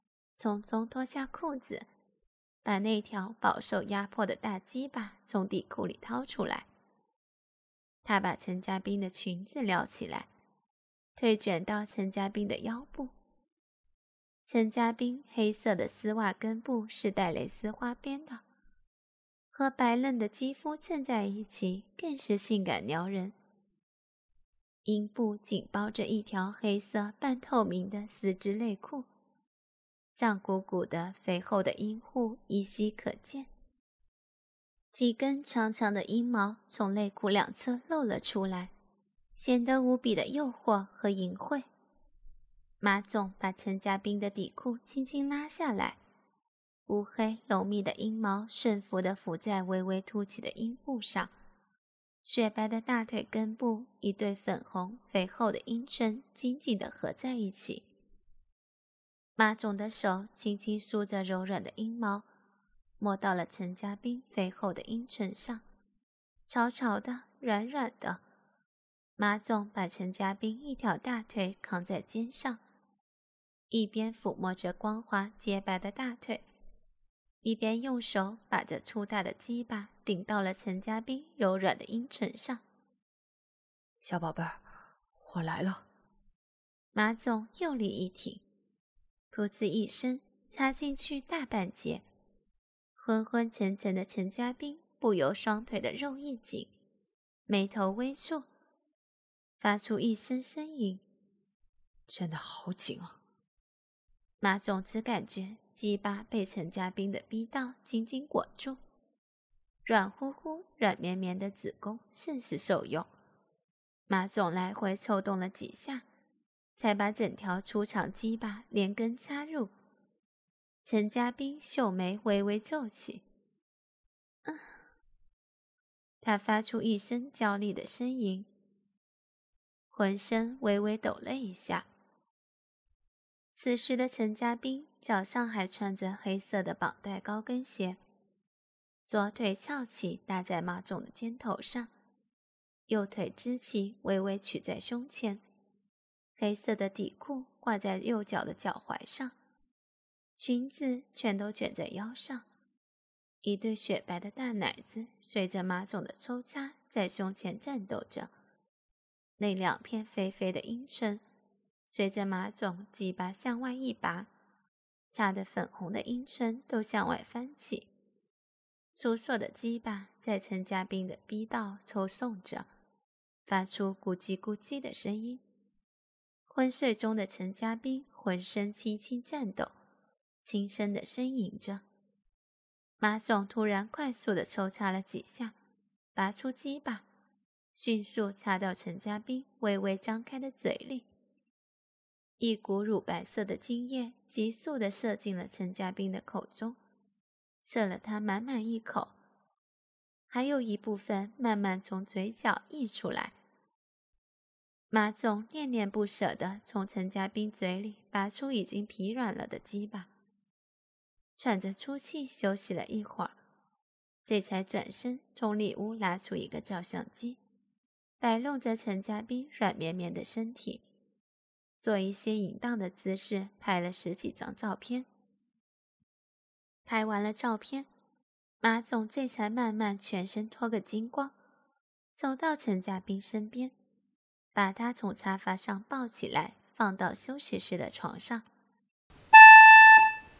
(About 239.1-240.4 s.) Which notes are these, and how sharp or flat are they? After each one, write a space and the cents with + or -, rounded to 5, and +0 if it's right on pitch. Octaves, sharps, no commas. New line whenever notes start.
A5 +0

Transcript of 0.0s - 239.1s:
匆匆脱下裤子，把那条饱受压迫的大鸡巴从底裤里掏出来。他把陈家斌的裙子撩起来，腿卷到陈家斌的腰部。陈家斌黑色的丝袜根部是带蕾丝花边的，和白嫩的肌肤蹭在一起，更是性感撩人。阴部紧包着一条黑色半透明的丝质内裤，胀鼓鼓的肥厚的阴户依稀可见。几根长长的阴毛从内裤两侧露了出来，显得无比的诱惑和淫秽。马总把陈家斌的底裤轻轻拉下来，乌黑浓密的阴毛顺服地浮在微微凸起的阴部上，雪白的大腿根部一对粉红肥厚的阴唇紧紧地合在一起。马总的手轻轻梳着柔软的阴毛。摸到了陈家斌肥厚的阴唇上，潮潮的、软软的。马总把陈家斌一条大腿扛在肩上，一边抚摸着光滑洁白的大腿，一边用手把这粗大的鸡巴顶到了陈家斌柔软的阴唇上。小宝贝儿，我来了。马总用力一挺，噗呲一声插进去大半截。昏昏沉沉的陈家斌不由双腿的肉一紧，眉头微蹙，发出一声呻吟：“真的好紧啊！”马总只感觉鸡巴被陈家斌的逼道紧紧裹住，软乎乎、软绵绵的子宫甚是受用。马总来回抽动了几下，才把整条粗长鸡巴连根插入。陈家斌秀眉微微皱起，嗯，他发出一声娇丽的呻吟，浑身微微抖了一下。此时的陈家斌脚上还穿着黑色的绑带高跟鞋，左腿翘起搭在马总的肩头上，右腿支起微微曲在胸前，黑色的底裤挂在右脚的脚踝上。裙子全都卷在腰上，一对雪白的大奶子随着马总的抽插在胸前战斗着，那两片肥肥的阴唇随着马总鸡巴向外一拔，擦得粉红的阴唇都向外翻起，粗硕的鸡巴在陈家斌的逼道抽送着，发出咕叽咕叽的声音。昏睡中的陈家斌浑身轻轻颤抖。轻声的呻吟着，马总突然快速的抽插了几下，拔出鸡巴，迅速插到陈家斌微微张开的嘴里，一股乳白色的精液急速的射进了陈家斌的口中，射了他满满一口，还有一部分慢慢从嘴角溢出来。马总恋恋不舍的从陈家斌嘴里拔出已经疲软了的鸡巴。喘着粗气，休息了一会儿，这才转身从里屋拿出一个照相机，摆弄着陈家斌软绵绵的身体，做一些淫荡的姿势，拍了十几张照片。拍完了照片，马总这才慢慢全身脱个精光，走到陈家斌身边，把他从沙发上抱起来，放到休息室的床上。